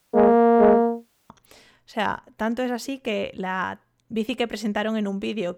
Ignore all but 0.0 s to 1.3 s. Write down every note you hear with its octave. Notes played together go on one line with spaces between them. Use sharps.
G#3 A#3
G#3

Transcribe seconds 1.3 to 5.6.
O sea, tanto es así que la bici que presentaron en un vídeo